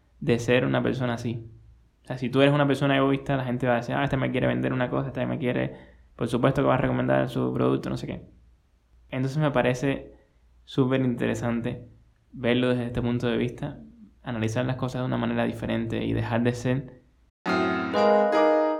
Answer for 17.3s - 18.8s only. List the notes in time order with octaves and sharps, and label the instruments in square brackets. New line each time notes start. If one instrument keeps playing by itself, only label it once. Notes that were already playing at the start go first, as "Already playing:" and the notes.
[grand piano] F#2 A2 C4 [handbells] F#5 D#6 F6
[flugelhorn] G#3 [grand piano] C4 A#4 [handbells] B4 D#5 F5
[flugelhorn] D#4 [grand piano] G#4 A#4 D6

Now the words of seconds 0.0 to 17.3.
de ser una persona así. O sea, si tú eres una persona egoísta, la gente va a decir, ah, este me quiere vender una cosa, este me quiere, por supuesto que va a recomendar su producto, no sé qué. Entonces me parece súper interesante verlo desde este punto de vista, analizar las cosas de una manera diferente y dejar de ser